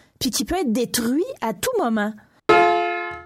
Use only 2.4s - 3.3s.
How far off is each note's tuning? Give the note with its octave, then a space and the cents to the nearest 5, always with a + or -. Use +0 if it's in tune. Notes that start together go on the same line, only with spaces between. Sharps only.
F4 +0 A4 -45